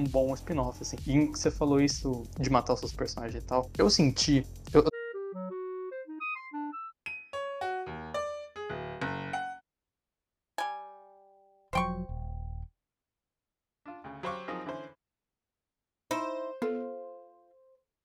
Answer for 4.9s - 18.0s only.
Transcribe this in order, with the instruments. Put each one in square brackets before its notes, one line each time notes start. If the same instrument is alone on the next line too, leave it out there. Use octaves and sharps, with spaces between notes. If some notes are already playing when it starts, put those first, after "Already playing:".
[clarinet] A#4
G4
F#3
F#4
C5
D#4
D#6
C6
D4
E6
[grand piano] D#7
C#5
F#4
D#2
D5
G#4
D1
F#1
F#5
[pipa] G3 G#5
[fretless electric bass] E1 F3 F#3 [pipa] C5 G5 C#6
[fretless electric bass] D#1
[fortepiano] D4 F4
D2 C#3
F#3 G4 C5 F5 C#6 D6
F3 F#3 C4 D#4 G#4 A#4
D3 E3 C#4 C5
[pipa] D#4 E4 [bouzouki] C5
[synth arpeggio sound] B3 [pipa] F4 [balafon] A4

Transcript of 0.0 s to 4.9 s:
bom spin-off, assim. E você falou isso de matar os seus personagens e tal. Eu senti. Eu, eu